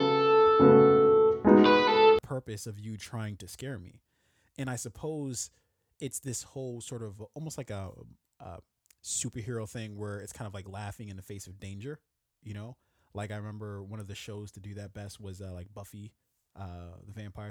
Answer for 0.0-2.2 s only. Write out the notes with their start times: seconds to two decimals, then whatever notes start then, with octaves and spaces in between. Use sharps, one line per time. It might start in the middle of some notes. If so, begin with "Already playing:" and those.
Already playing: C#3 F#3 B3 A4
0.59 C#3 F#3 B3 F#4
1.45 G#3 B3 D#4 F#4
1.66 B4
1.87 A4